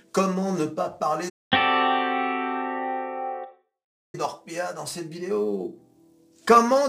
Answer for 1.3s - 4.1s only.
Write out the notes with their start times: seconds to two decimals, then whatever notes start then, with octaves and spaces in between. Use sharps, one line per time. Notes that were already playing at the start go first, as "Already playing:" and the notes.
1.53 C4 F#4 G4 A4 D5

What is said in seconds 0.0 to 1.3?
comment ne pas parler